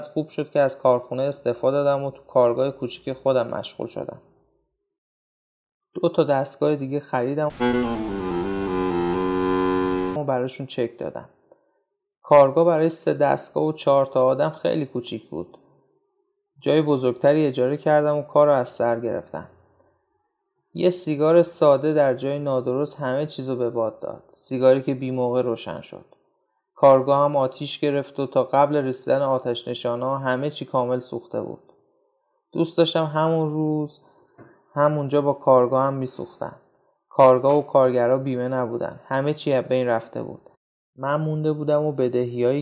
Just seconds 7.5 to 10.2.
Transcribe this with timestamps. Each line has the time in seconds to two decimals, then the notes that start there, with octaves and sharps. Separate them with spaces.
7.60 B2
7.73 B2
7.84 A#2
7.96 A2
8.08 G2
8.19 F#2
8.31 F2
8.43 G2
8.67 F#2
8.91 F2
9.14 F#2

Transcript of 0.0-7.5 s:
خوب شد که از کارخونه استفاده دادم و تو کارگاه کوچیک خودم مشغول شدم. دو تا دستگاه دیگه خریدم